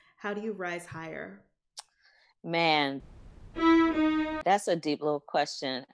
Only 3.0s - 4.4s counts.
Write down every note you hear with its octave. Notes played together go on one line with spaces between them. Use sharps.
E4
D#4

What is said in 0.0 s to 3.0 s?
How do you rise higher? Man,